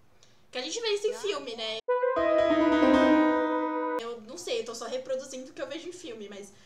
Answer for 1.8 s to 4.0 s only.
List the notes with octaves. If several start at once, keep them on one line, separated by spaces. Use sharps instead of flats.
B4
C5
E4 D#5
E4
D#4
E4 B4
D#4
C4
D#4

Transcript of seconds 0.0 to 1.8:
Que a gente vê isso em filme, né?